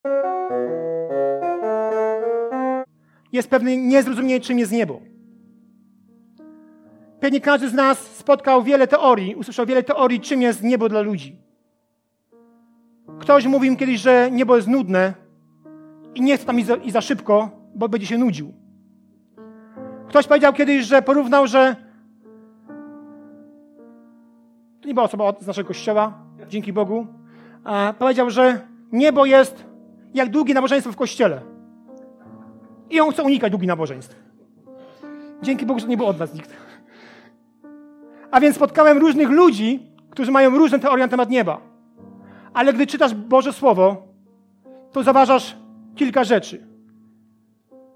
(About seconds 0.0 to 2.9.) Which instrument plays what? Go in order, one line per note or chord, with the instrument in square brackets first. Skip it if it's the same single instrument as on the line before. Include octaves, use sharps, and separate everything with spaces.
[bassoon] C#4
F#4
B2
E3
C#3
F4
A3
A3
A#3
C4